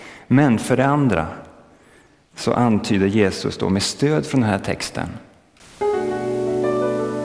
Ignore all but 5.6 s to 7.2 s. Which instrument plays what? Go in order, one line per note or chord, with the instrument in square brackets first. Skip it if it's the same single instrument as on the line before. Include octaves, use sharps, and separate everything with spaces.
[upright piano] G#4
[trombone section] B2 A3 D4 [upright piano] F#4
[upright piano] F#4
E5
D5
B4
A4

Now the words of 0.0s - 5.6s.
Men för det andra så antyder Jesus då med stöd från den här texten